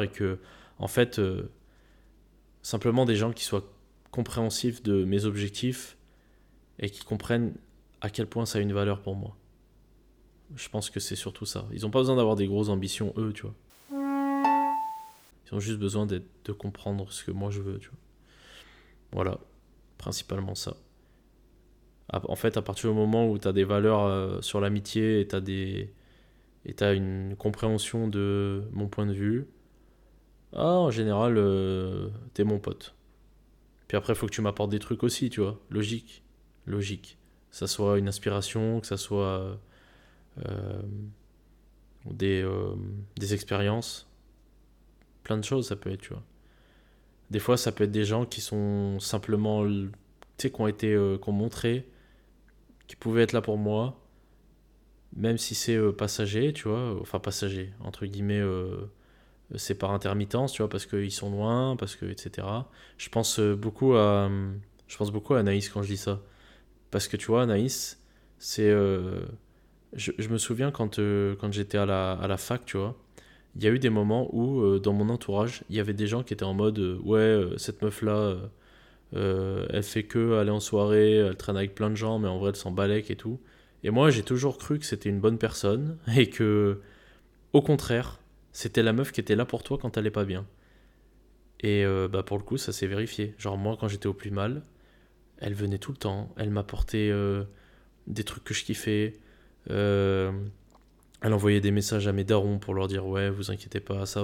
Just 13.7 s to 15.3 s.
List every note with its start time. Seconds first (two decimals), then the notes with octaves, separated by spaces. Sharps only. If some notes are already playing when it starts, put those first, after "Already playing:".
13.91 C#4
14.44 A5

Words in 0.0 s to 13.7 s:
Et que, en fait, simplement des gens qui soient compréhensifs de mes objectifs et qui comprennent à quel point ça a une valeur pour moi. Je pense que c'est surtout ça. Ils n'ont pas besoin d'avoir des grosses ambitions, eux, tu vois.